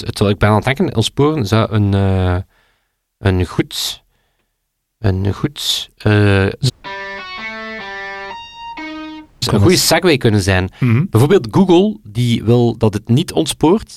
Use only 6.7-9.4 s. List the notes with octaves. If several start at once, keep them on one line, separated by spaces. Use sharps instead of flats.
G3
F#4
A3
G3
A#5
D#4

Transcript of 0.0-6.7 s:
Het, ik ben aan het denken, ontsporen zou een, een goed. Een, goed, eh, een